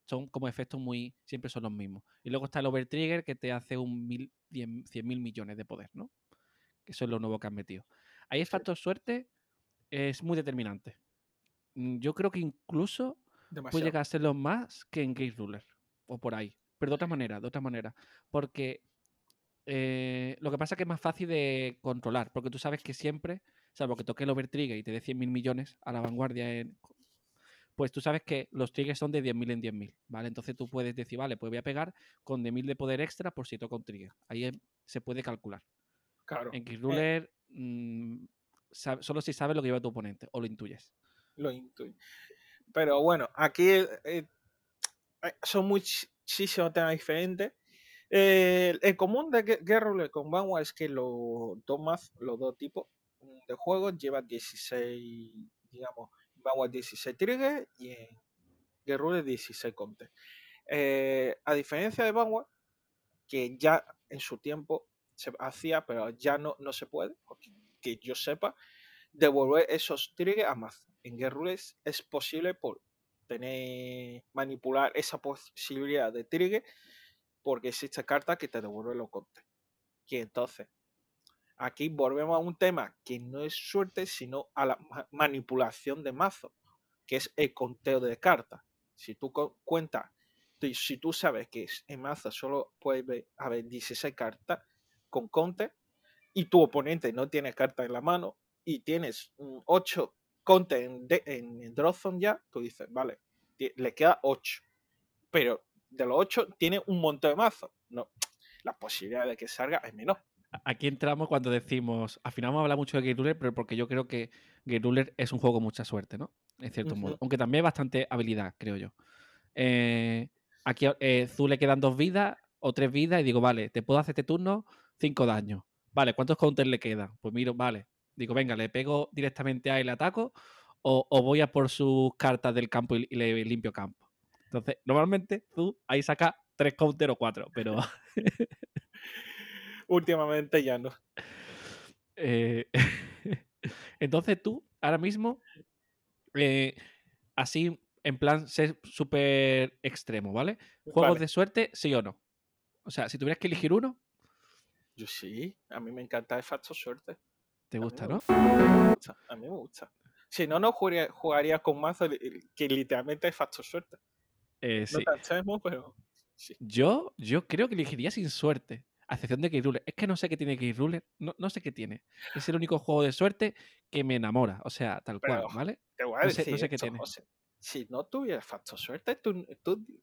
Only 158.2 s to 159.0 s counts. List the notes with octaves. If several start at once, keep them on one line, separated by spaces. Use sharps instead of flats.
D2 F#4
B3
F#3
A3